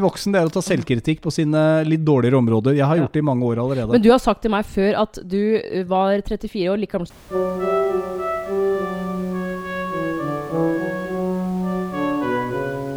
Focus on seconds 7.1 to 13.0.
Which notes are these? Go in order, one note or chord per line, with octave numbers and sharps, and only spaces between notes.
F#3 D5
G3 E5
F#3 D5
E5
G3 D5
F#3
C#5
F#3 C#5
E3 C#5
D3 D5
E3 C#5
F#3
F#3
D5
D3 C#5
B2 B4
C#3 B4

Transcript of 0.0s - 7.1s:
voksen. Det er å ta selvkritikk på sine litt dårligere områder. Jeg har gjort det i mange år allerede. Men du har sagt til meg før at du eh, var 34 år, like gammel